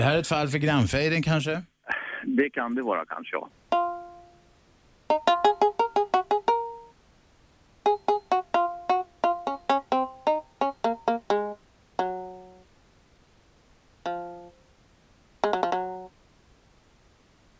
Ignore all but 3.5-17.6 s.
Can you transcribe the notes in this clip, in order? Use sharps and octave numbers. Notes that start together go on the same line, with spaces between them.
F4
D#4
F4
G#4
G#4
A#4
G#4
F#4
G#4
A#4
G#4
G#4
F#4
F4
F#4
F4
C#4
C#4
C4
D#4
C#4
A#3
A#3
G#3
F#3
F3
G#3
F#3
F3
F#3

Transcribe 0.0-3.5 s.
det här ett fall för grannfejden kanske? Det kan det vara kanske, ja.